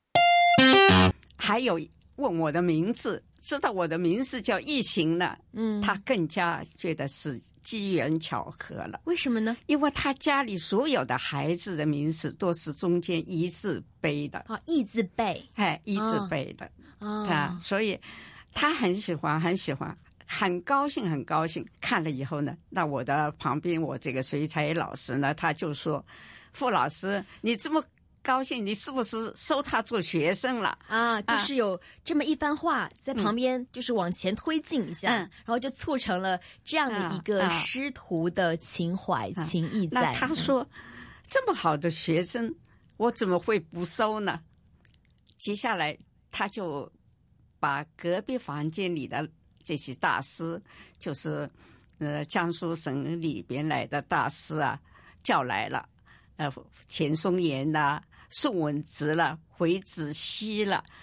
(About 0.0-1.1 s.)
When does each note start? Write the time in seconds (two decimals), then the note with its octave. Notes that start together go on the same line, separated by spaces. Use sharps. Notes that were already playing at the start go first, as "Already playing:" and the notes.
0.16 F5
0.58 C4
0.73 G4
0.89 F#2